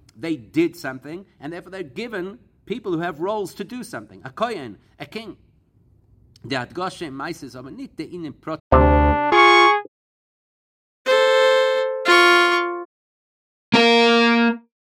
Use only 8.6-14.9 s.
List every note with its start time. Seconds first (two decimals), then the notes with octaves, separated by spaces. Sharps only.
8.72 D2 C3 D4
9.32 F4 G#4 C#6
11.06 A4 C5
12.05 F4 C#6
13.74 A#3 A#4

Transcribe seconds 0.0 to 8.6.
they did something, and therefore they're given people who have roles to do something. A kohen, a king. The the.